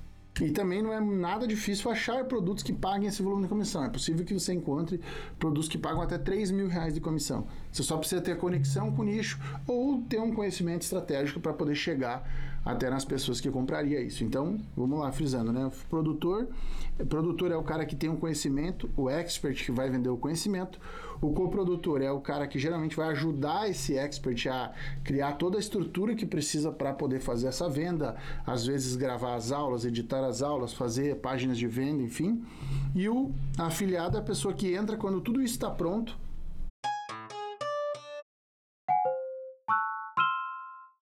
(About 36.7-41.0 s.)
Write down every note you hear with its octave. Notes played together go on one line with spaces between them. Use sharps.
G#5
A2
G#4
D5
D4
F#5 G#5
C5
A5 C#6 E6 F#6
C6 E6 F6 D#7 E7 G7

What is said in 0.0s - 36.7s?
e também não é nada difícil achar produtos que paguem esse volume de comissão. É possível que você encontre produtos que pagam até 3 mil reais de comissão. Você só precisa ter conexão com o nicho ou ter um conhecimento estratégico para poder chegar até nas pessoas que compraria isso. Então, vamos lá, frisando, né? O produtor, o produtor é o cara que tem um conhecimento, o expert que vai vender o conhecimento, o coprodutor é o cara que geralmente vai ajudar esse expert a criar toda a estrutura que precisa para poder fazer essa venda, às vezes gravar as aulas, editar as aulas, fazer páginas de venda, enfim. E o afiliado é a pessoa que entra quando tudo isso está pronto